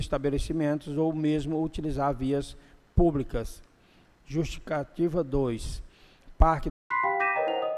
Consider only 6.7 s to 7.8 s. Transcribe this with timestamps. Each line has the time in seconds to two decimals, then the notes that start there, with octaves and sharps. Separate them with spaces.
6.90 B5 C6 F#6 B6 C7
7.03 G4 F5 G5 B5 B6
7.20 D6 G6 A#6 B6 D#7 E7
7.35 A#4 B4 C#5 D#5 G5 A#5
7.47 E4 C5 F#5 F7
7.62 D#5 D#6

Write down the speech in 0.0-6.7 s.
estabelecimentos ou mesmo utilizar vias públicas. Justificativa 2. Parque